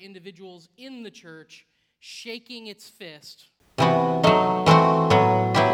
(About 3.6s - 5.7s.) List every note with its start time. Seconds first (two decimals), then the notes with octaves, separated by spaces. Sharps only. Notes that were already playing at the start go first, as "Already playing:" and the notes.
3.78 C3 E3 B3 F#4
4.23 F#3 A3 D#4
4.66 E3 A3 C4 F#4
5.10 A2 F#3 B3
5.54 F#3 B3 E4 G4